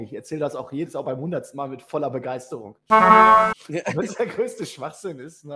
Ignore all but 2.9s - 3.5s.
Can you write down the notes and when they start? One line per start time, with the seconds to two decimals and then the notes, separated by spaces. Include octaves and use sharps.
2.92 A3
3.01 F#3
3.10 A3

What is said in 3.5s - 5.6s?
Ja. Wenn es der größte Schwachsinn ist, ne?